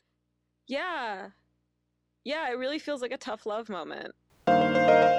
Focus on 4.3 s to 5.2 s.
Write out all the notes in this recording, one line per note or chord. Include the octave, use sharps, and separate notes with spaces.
G2 D#3 A#3 C5 F5
C5
C5
A#4 D#5
C5 F5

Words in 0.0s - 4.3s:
yeah, yeah. It really feels like a tough love moment.